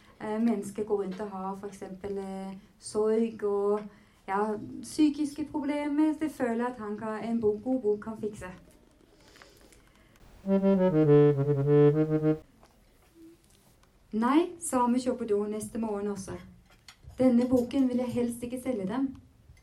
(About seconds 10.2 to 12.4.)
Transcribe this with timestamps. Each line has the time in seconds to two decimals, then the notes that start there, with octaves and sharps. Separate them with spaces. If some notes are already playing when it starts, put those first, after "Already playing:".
10.46 G3
10.60 G3
10.75 F#3
10.90 D#3
11.04 D3
11.33 C#3
11.43 D3
11.52 C#3
11.62 D3
11.91 D#3
12.06 D#3
12.20 D#3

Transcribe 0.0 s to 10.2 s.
mennesker går rundt og har. F.eks. Uh, sorg og ja, psykiske problemer. Det føler at han kan, en god bok kan fikse.